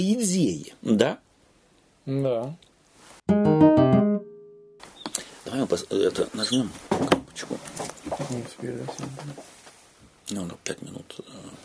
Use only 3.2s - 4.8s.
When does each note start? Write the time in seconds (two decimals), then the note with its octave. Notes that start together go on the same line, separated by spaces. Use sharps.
3.29 G#3
3.45 D#3
3.61 D#4
3.77 C3
3.92 G#3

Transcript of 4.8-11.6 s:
Давай мы это нажмем кнопочку. Не успели, Ну, ну, 5 минут,